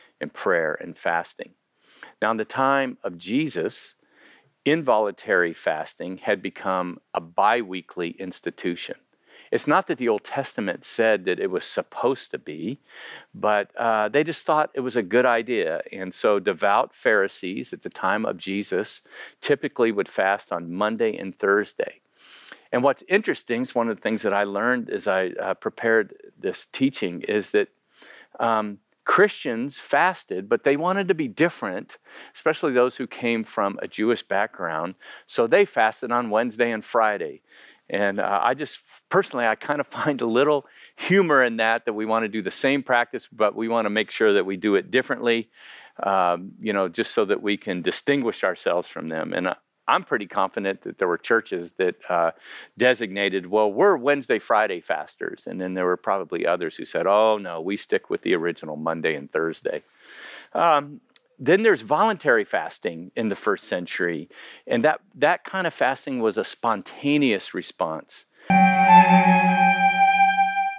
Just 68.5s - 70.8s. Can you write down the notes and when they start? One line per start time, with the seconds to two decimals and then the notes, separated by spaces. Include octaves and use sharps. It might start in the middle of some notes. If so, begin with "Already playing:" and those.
Already playing: F#3 G5
68.88 A5
69.00 G#5
69.10 G5
69.20 G#5
69.48 G5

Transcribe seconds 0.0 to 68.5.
in prayer and fasting. Now, in the time of Jesus, involuntary fasting had become a bi weekly institution. It's not that the Old Testament said that it was supposed to be, but uh, they just thought it was a good idea. And so devout Pharisees at the time of Jesus typically would fast on Monday and Thursday. And what's interesting is one of the things that I learned as I uh, prepared this teaching is that um, Christians fasted, but they wanted to be different, especially those who came from a Jewish background. So they fasted on Wednesday and Friday. And uh, I just personally, I kind of find a little humor in that, that we want to do the same practice, but we want to make sure that we do it differently, um, you know, just so that we can distinguish ourselves from them. And uh, I'm pretty confident that there were churches that uh, designated, well, we're Wednesday, Friday fasters. And then there were probably others who said, oh, no, we stick with the original Monday and Thursday. Um, then there's voluntary fasting in the first century. And that, that kind of fasting was a spontaneous response